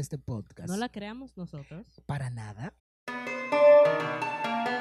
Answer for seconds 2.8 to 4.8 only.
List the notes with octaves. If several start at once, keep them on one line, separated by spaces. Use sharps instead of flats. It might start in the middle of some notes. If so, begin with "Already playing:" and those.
B3
C5
D4
D#3
B2
A5
A#3
B3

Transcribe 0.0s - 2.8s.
a este podcast, no la creamos nosotros. para nada,